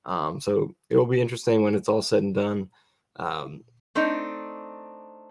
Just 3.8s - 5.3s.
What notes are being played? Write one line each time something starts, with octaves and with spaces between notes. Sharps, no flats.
A3 C4 D4 D#4